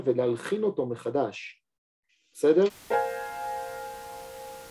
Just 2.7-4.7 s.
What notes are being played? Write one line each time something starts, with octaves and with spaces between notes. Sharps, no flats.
A#4 C5 F5 G#5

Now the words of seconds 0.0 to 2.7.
ולהלחין אותו מחדש, בסדר?